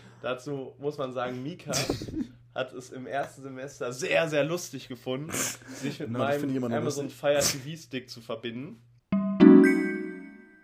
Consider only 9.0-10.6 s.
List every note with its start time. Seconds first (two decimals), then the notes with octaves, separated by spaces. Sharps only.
9.12 G3
9.40 F#3 G#3 A#3 C#4 D#4 F#4
9.64 G6 B6 C#7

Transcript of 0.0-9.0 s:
Dazu muss man sagen, Mika hat es im ersten Semester sehr, sehr lustig gefunden, sich mit Na, meinem Amazon Fire TV Stick zu verbinden.